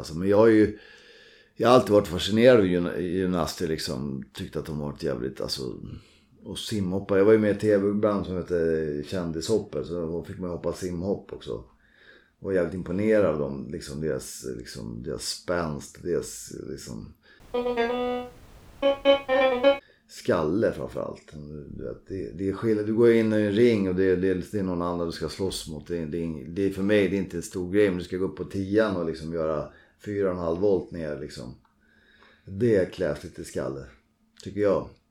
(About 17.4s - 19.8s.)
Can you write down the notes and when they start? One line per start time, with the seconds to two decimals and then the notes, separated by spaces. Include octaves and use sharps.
17.54 B3
17.65 B3
17.77 A#3
17.89 B3
18.82 C#4
19.05 C#4
19.28 C4
19.35 C#4
19.40 C4
19.51 B3
19.63 C#4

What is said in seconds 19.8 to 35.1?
skalle framförallt. Du vet, det, det är skillnad, du går in i en ring och det, det, det är någon annan du ska slåss mot. Det, det, är det för mig det är inte en stor grej, men du ska gå upp på tian och liksom göra 4,5 volt ner liksom. Det krävs lite skalle, tycker jag.